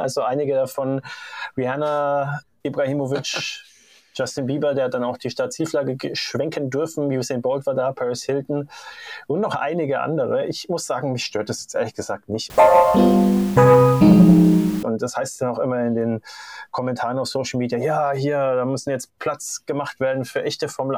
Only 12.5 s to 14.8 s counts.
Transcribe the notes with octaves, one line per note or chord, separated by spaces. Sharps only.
C5 C#5 D#5 F5 A5 C6
G3 B3 F4
C3 B4 G#5 D#6
F3 F#3 G#3 D#4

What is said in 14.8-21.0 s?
Und das heißt dann auch immer in den Kommentaren auf Social Media, ja, hier, da müssen jetzt Platz gemacht werden für echte Formel